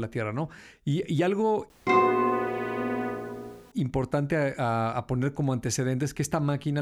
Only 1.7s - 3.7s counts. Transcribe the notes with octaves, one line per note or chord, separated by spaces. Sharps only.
A#1 B3 D4 F#4 C5 C6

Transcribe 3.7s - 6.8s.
importante a, a, poner como antecedentes es que esta máquina